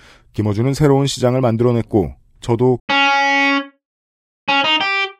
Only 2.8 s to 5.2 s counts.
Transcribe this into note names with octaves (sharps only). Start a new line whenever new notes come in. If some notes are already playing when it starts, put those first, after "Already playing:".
C#4
C#4
D#4
G4